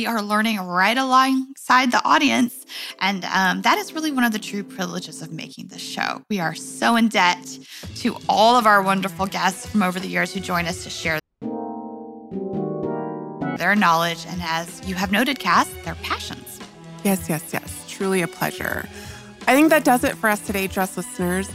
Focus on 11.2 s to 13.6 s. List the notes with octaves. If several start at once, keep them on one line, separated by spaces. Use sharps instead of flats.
A3 A#3 C4 D#4
F#3 G3 C4
D#3 G3 A3 F#4
A#3 D#4 E4 G4 A#4
D3 F3 B3 C#4 E5 F#5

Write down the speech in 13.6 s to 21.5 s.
their knowledge and, as you have noted, Cass, their passions. Yes, yes, yes. Truly a pleasure. I think that does it for us today, dress listeners.